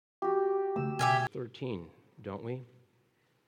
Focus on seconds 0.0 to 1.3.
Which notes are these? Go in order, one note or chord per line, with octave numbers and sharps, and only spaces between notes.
F#4 G4
C#3 A3 E6
B2 G4 E5 G#5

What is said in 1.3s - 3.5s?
13, don't we?